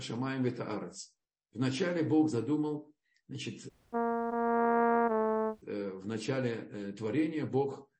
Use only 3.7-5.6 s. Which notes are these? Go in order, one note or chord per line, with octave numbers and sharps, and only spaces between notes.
A#3
A#3
A3